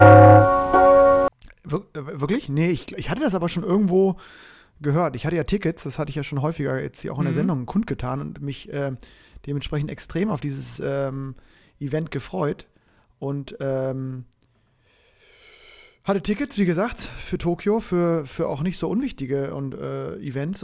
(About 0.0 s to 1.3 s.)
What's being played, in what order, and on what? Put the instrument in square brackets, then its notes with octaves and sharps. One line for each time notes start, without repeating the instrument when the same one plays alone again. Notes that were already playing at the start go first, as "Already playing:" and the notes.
Already playing: [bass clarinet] G#2 [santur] C#4 F#4 A#4
[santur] C#4 F#4 A#4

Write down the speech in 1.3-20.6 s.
Wir äh, wirklich? Nee, ich, ich hatte das aber schon irgendwo gehört. Ich hatte ja Tickets, das hatte ich ja schon häufiger jetzt hier auch in der mhm. Sendung kundgetan und mich äh, dementsprechend extrem auf dieses ähm, Event gefreut. Und ähm, hatte Tickets, wie gesagt, für Tokio, für, für auch nicht so unwichtige und, äh, Events